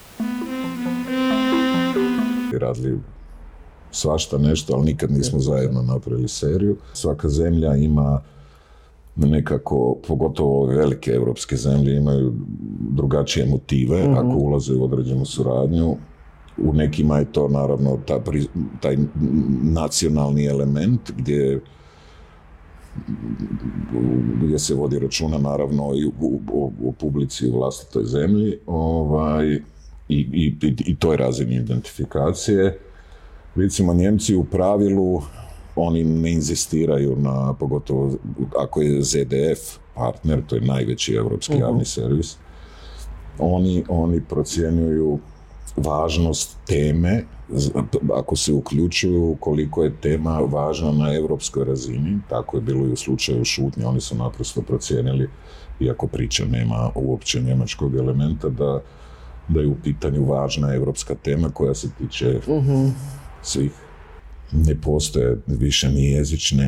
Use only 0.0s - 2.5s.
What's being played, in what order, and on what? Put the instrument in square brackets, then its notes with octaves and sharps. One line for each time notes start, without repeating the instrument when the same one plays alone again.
[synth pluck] A3 [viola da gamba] B3
[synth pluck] E4
[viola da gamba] C4
[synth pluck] F3
[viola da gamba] B3
[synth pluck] F3
[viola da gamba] C4 [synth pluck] B4
[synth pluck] A3
E4
F3
[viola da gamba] B3 [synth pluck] G4
[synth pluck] A3